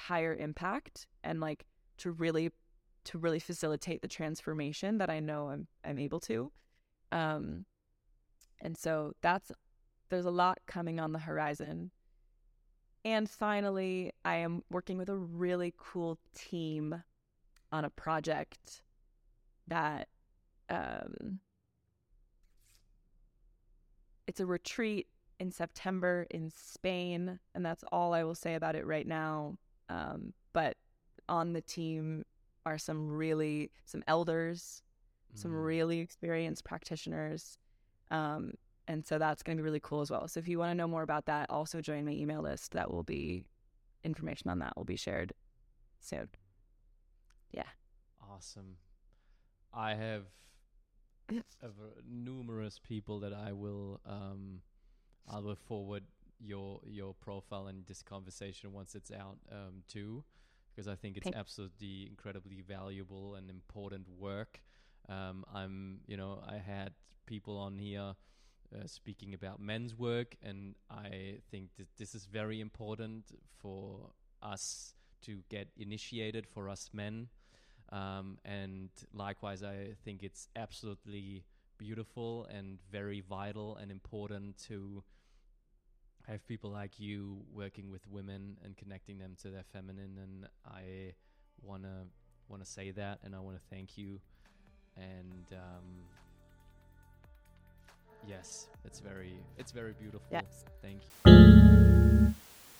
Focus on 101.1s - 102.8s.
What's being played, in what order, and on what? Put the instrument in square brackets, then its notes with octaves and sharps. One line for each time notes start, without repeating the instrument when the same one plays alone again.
[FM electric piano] D2 G#2 F3 G#3 A3